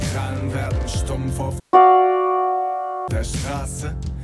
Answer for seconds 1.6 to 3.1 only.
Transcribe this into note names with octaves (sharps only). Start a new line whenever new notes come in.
F#4 D5 F5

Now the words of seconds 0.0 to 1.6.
Krallen werden stumpf auf